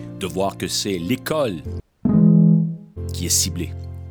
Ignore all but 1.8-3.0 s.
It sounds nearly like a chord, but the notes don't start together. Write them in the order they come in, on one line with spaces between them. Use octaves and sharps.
A3 G#3 E3